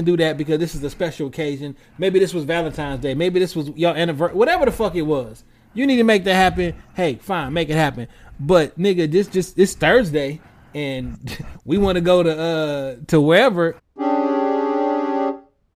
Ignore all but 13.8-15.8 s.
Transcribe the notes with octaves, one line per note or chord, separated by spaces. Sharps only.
C#4 D4 G4 G#4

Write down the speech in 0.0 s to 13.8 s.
do that because this is a special occasion. Maybe this was Valentine's Day. Maybe this was your anniversary. Whatever the fuck it was, you need to make that happen. Hey, fine, make it happen. But nigga, this just it's Thursday. And we want to go to uh to wherever.